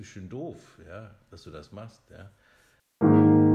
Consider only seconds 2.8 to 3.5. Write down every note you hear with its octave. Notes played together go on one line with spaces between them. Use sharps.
G#2 D#3 A#3